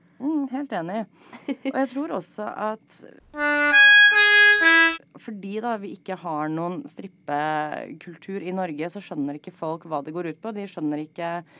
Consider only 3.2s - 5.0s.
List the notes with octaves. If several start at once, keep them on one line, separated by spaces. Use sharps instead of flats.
D4
G#5
G#4
E4